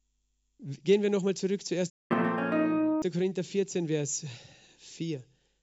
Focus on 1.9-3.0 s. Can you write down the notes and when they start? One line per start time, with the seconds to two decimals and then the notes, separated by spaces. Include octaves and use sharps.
2.11 A#2 F3 A3 C4 F4
2.24 C4
2.38 C#4
2.52 D#4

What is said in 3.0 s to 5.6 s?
Korinther 14, Vers 4.